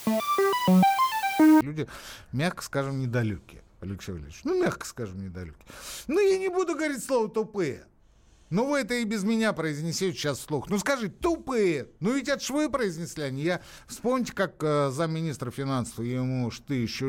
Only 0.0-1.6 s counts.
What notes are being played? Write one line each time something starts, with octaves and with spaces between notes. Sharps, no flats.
A3
D6
G4
B5
F#3
G5
C6
A5
G5
D#4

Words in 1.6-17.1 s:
люди, мягко скажем, недалекие. Алексей Валерьевич. Ну, мягко скажем, недалекие. Ну, я не буду говорить слово «тупые». Ну, вы это и без меня произнесете сейчас вслух. Ну, скажи, тупые. Ну, ведь это ж вы произнесли, а не я. Вспомните, как э, замминистра финансов, ему ж тысячу